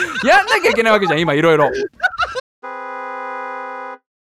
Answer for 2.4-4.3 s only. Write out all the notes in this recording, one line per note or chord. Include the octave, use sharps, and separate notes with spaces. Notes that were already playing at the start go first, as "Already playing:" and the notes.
C4 G#4 B4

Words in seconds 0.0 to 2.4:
やんなきゃいけないわけじゃん今いろいろ。い